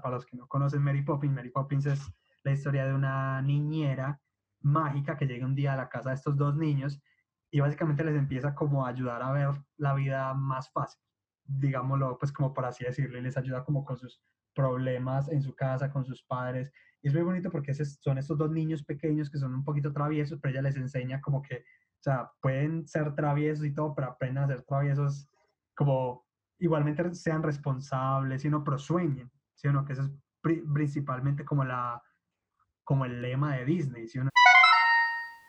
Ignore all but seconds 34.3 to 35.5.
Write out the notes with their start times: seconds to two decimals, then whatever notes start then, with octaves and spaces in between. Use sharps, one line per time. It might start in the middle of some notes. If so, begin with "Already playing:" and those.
34.36 B5
34.45 F#5
34.54 C6
34.63 E6
34.72 A#5